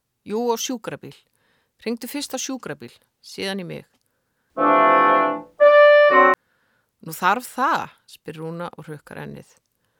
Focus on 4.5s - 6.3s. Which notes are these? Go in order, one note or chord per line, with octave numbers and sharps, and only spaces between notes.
C3 E3 F3 A3 D4
D5
D3 F#3 C4 F#4